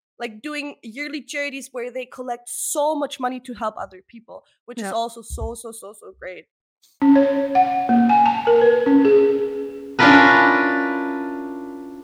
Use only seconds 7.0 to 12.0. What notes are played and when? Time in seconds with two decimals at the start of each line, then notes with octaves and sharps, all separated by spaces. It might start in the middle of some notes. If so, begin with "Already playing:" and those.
7.02 C#4
7.16 C#5
7.55 F#5
7.89 A#3
8.09 G#5
8.26 A5
8.47 A#4
8.61 B4
8.86 C#4
9.05 G#4
9.99 C#4 D4 E4 F4 A#4 B4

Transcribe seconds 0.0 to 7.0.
like doing yearly charities where they collect so much money to help other people, which Yeah. is also so so so so great.